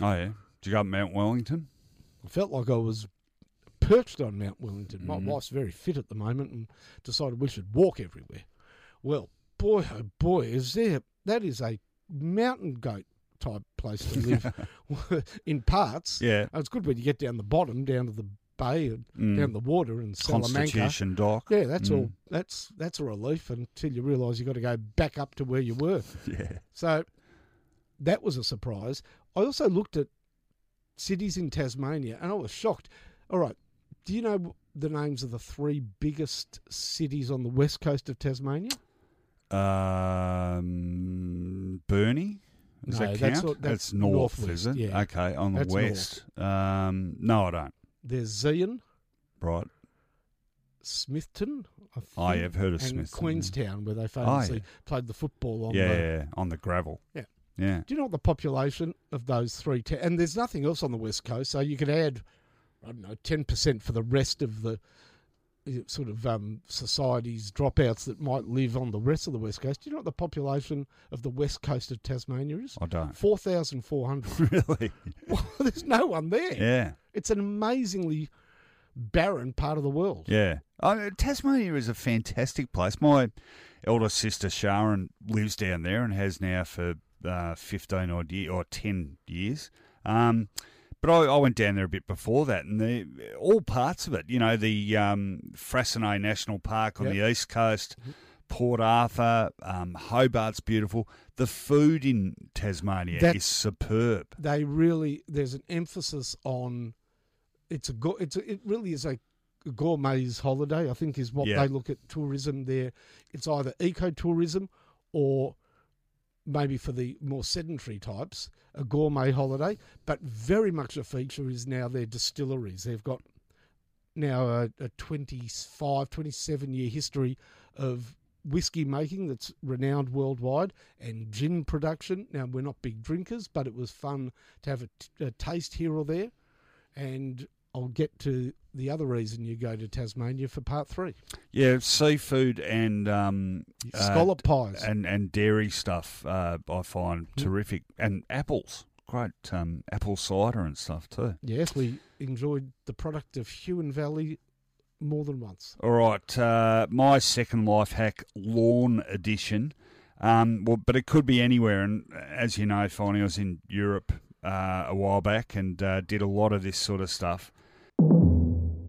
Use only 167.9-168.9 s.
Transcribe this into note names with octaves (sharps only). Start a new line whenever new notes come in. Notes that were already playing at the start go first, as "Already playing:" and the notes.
D#3
E3
E2